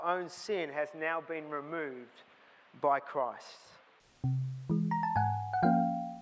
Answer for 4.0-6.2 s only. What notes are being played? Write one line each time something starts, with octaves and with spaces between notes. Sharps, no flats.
C3
E3 G#3
A#5
A5
G#2 F#5 G#5
F#5
F3 A#3 C#4 F5 G5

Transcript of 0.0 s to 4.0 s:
own sin, has now been removed by Christ.